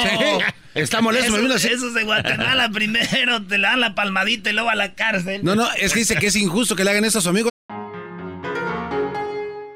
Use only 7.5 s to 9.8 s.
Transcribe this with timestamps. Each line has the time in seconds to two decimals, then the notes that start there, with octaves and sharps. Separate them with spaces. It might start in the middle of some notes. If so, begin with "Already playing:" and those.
7.70 G#2 G#4
7.94 F3
8.19 F#2
8.43 C#3 F3 B4
8.55 A#4
8.67 D#2 A4
8.91 C#3 F#3 G#4
9.15 G#4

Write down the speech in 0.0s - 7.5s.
Sí, está molesto. me Eso, así. eso es de Guatemala primero, te le dan la palmadita y luego a la cárcel. No, no, es que dice que es injusto que le hagan eso a su amigo,